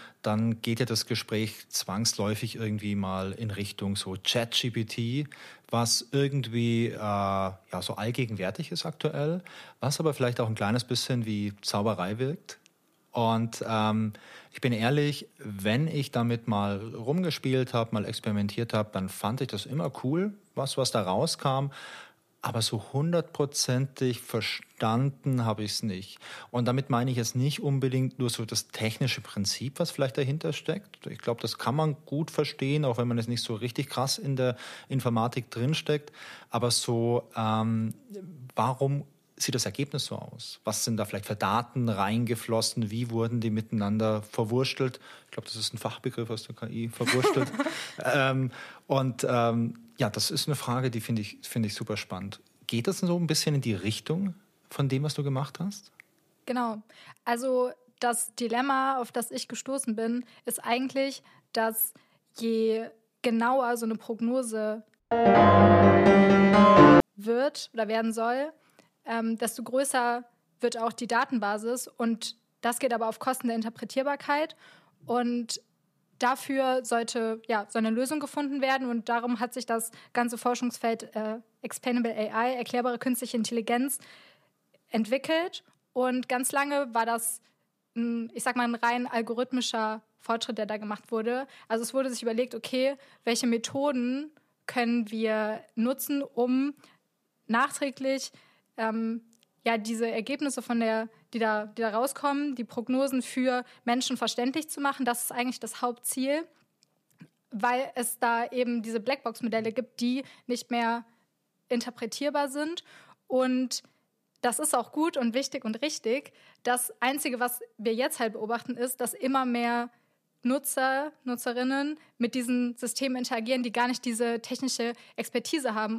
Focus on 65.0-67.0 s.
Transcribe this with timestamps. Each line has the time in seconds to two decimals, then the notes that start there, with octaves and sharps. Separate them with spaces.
65.11 A#3
65.25 G3
65.35 G1 G2 F3 G#3
65.59 G#3
65.82 G3
66.06 G3
66.30 G3
66.53 G#3
66.76 D3 F3 D4